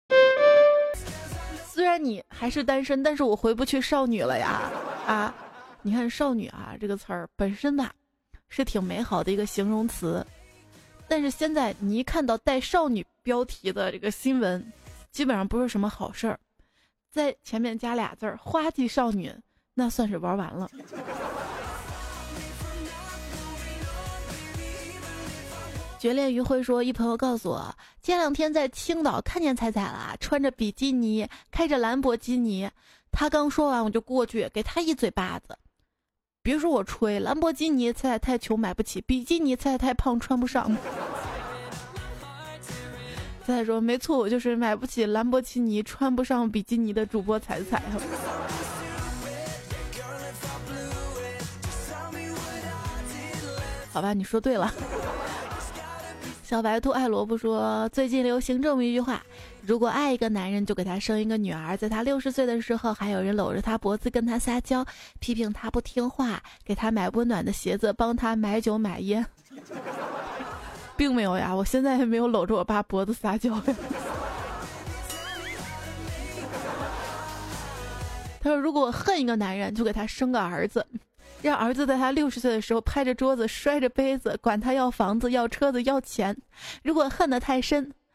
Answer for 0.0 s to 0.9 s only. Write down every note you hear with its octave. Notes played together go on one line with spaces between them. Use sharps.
C5
D5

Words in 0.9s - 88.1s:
虽然你还是单身，但是我回不去少女了呀！啊，你看少女啊这个词儿本身吧。”是挺美好的一个形容词，但是现在你一看到带“少女”标题的这个新闻，基本上不是什么好事儿。在前面加俩字儿“花季少女”，那算是玩完了。绝恋余晖说：“一朋友告诉我，前两天在青岛看见彩彩了，穿着比基尼，开着兰博基尼。他刚说完，我就过去给他一嘴巴子。”别说我吹，兰博基尼彩彩太穷买不起，比基尼彩彩太胖穿不上。彩彩说没错，我就是买不起兰博基尼穿不上比基尼的主播彩彩。好吧，你说对了。小白兔爱萝卜说，最近流行这么一句话。如果爱一个男人，就给他生一个女儿，在他六十岁的时候，还有人搂着他脖子跟他撒娇，批评他不听话，给他买温暖的鞋子，帮他买酒买烟，并没有呀，我现在也没有搂着我爸脖子撒娇呀。他说，如果恨一个男人，就给他生个儿子，让儿子在他六十岁的时候拍着桌子摔着杯子，管他要房子要车子要钱。如果恨得太深。